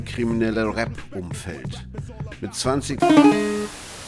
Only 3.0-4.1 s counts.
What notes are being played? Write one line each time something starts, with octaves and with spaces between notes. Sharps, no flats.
F4
D#4
D4
G#4
G#3